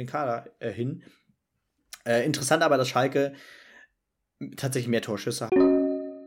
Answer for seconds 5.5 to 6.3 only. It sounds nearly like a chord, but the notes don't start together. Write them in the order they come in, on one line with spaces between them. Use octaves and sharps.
F#4 C#4 D#5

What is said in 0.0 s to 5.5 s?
den Kader äh, hin. Äh, interessant aber, dass Schalke tatsächlich mehr Torschüsse